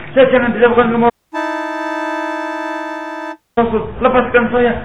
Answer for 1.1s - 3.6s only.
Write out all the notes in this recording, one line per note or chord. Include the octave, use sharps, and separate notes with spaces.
D#4 E4 A5